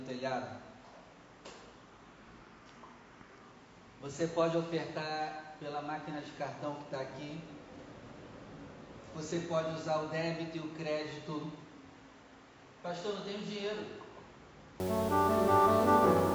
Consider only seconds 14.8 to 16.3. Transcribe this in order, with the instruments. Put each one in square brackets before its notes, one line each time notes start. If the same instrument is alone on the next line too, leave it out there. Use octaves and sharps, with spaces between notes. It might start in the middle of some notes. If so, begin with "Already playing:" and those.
Already playing: [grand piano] F#2 F#3
[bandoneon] A3
D4 G4
[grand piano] G3 [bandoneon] A3
[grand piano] F#3
[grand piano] G2 G3 [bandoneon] D4 G4
[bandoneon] A3
[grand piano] B3
[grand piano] A3 [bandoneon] D4 G4
[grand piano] G3
[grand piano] F#2 F#3 [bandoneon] E3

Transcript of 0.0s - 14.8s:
telhado. Você pode ofertar pela máquina de cartão que está aqui. Você pode usar o débito e o crédito. Pastor, não tenho dinheiro.